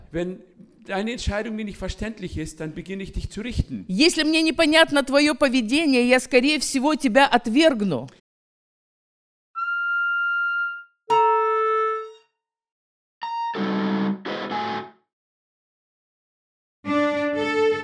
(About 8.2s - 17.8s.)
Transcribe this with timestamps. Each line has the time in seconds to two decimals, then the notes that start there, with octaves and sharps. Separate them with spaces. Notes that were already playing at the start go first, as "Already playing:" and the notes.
9.58 F6
11.10 A4 A#5
13.23 A#5
13.55 G3 D#4 F#4 A4
14.26 E4 F#4 G#4 B4 C5 D#5
14.51 A2 A3 F#4 G#5
16.87 D4
17.34 A4